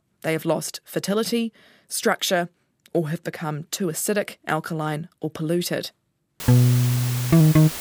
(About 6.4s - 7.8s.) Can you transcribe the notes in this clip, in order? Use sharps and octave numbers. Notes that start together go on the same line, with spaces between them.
B2
E3
D#3
D#3